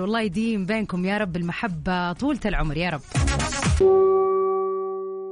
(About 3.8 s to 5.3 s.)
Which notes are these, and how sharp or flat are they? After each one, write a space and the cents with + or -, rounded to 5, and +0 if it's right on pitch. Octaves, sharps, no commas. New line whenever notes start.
G4 -40